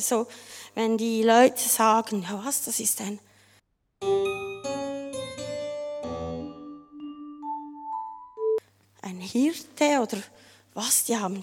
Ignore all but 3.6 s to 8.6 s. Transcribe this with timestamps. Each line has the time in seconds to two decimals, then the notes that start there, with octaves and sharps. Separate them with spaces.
4.02 G3
4.25 D#6
4.64 C#4
5.13 C5
5.38 D4
6.03 E2
6.40 D4
7.00 D4
7.42 A5
7.93 B5
8.37 A4